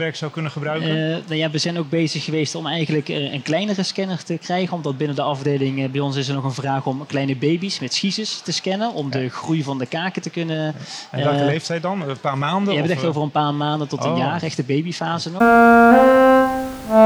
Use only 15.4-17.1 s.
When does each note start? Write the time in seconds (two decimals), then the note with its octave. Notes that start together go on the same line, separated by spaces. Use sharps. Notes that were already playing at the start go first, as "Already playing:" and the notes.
Already playing: A#3
15.92 C4
16.87 A3